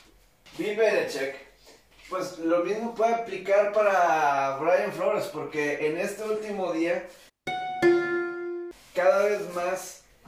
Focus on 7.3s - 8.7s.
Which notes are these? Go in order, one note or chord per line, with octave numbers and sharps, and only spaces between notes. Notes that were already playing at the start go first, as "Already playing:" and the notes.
F#5
F4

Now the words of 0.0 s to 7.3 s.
Bill Belichick, pues lo mismo puede aplicar para Brian Flores, porque en este último día,